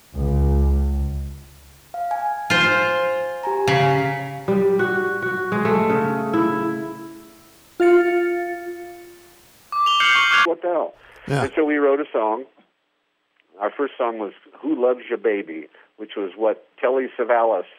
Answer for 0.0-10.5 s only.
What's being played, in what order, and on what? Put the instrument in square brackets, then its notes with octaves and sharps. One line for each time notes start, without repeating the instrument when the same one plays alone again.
[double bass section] C#2
[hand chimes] F5
G#5
[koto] F4 C5
[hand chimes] G4 G#5 A#5
[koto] C#3 [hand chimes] F5 B6
[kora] G3
F#4
F#4
G#3
A3
C#3
E4
[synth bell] F4 F5 A6 C#7
[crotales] D6
F7 G7
F6 G6 C7 C#7 F#7
C#6
D6 F6 F#6 G#6 F7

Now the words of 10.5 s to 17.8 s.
What the hell?" Yeah. And so we wrote a song. Our first song was "Who Loves Your Baby," which was what Telly Savalas,